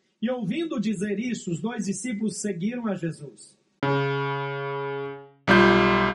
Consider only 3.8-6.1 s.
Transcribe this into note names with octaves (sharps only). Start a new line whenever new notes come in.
C#3
B1 G3 F4 G6